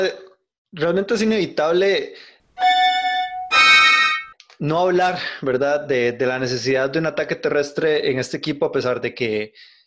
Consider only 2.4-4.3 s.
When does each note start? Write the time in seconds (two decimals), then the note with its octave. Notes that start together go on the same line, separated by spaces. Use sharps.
2.60 F#5 A6
3.52 D#6 E6 G6 A#6 C#7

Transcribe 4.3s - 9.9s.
no hablar, ¿verdad?, de, de, la necesidad de un ataque terrestre en este equipo, a pesar de que